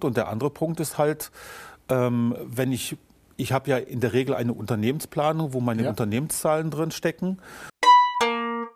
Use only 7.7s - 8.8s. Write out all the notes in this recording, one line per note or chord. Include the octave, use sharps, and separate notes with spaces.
B5
A#3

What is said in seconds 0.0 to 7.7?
Und der andere Punkt ist halt, ähm, wenn ich, ich habe ja in der Regel eine Unternehmensplanung, wo meine ja. Unternehmenszahlen drin stecken.